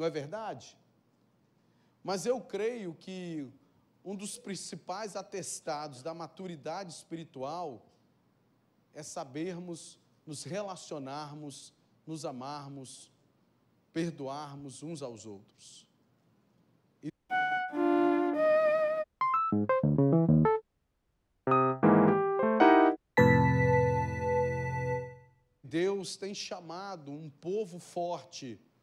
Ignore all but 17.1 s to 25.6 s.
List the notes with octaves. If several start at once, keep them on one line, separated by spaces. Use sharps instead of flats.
F#5
D4 F4
D#5
C6
E6
G#2
C5
D2
C#3
E3
D#2
A4
C3 D#6
G#2 D#3 E3 G#3 A#3
G4
A3 C5
D#4 E4 G4 A#4 D#5 F#5
F2 A2 C3 B4 A5 B6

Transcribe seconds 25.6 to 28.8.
Deus tem chamado um povo forte